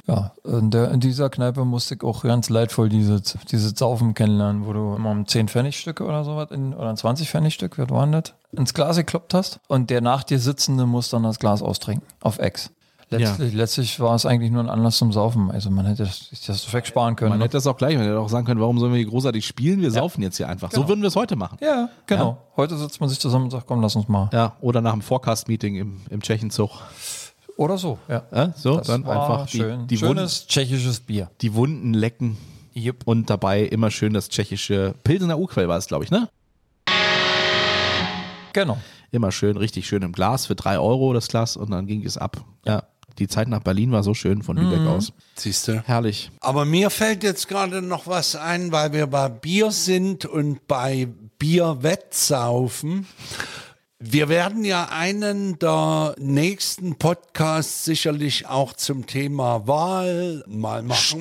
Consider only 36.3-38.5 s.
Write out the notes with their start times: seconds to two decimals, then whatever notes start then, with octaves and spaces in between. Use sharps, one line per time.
36.88 F#3 G#3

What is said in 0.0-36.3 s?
Ja, in, der, in dieser Kneipe musste ich auch ganz leidvoll diese, diese Saufen kennenlernen, wo du immer um 10 Pfennigstücke oder sowas in, oder ein 20 Pfennigstück, was denn das? Ins Glas gekloppt hast und der nach dir Sitzende muss dann das Glas austrinken. Auf Ex. Letztlich, letztlich war es eigentlich nur ein Anlass zum Saufen. Also man hätte sich das wegsparen können. Man ne? hätte das auch gleich, man hätte auch sagen können, warum sollen wir hier großartig spielen? Wir saufen jetzt hier einfach. So würden wir es heute machen. ja, genau. Heute sitzt man sich zusammen und sagt, komm, lass uns mal. Ja, oder nach dem Forecast-Meeting im, im Tschechenzug. Oder so, ja. Ja, so, Das dann einfach die, schön. die, Wunden, Schönes tschechisches Bier. die Wunden lecken Yep. und dabei immer schön das tschechische Pilsener Urquell war es, glaube ich, ne?